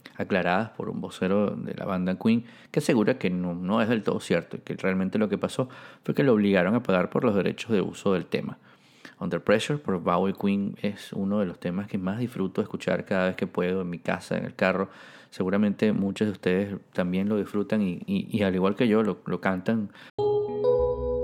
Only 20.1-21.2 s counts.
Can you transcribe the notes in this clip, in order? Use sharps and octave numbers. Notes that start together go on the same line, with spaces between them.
B2 G#4
B3
B4
C2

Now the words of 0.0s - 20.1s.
aclarada por un vocero de la banda Queen, que asegura que no, no es del todo cierto y que realmente lo que pasó fue que lo obligaron a pagar por los derechos de uso del tema. Under Pressure por Bowie Queen es uno de los temas que más disfruto escuchar cada vez que puedo en mi casa, en el carro. Seguramente muchos de ustedes también lo disfrutan y, al igual que yo lo, cantan